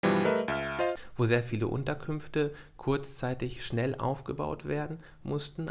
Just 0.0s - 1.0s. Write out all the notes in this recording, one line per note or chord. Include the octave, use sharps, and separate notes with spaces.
G2 B2 E3 F3 G3
G3 A3 A#4 B4 D#5 E5
C#2 E5 F6
F4 C5 D#5 F5